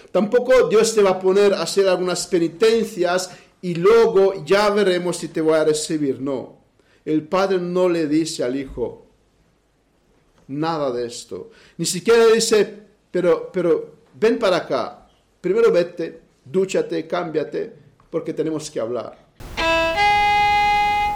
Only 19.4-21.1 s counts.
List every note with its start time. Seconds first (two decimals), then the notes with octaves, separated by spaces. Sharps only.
19.57 E4
19.96 G#4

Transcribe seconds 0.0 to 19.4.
Tampoco Dios te va a poner a hacer algunas penitencias y luego ya veremos si te voy a recibir. No, el Padre no le dice al Hijo nada de esto. Ni siquiera dice, pero, pero ven para acá, primero vete, dúchate, cámbiate, porque tenemos que hablar.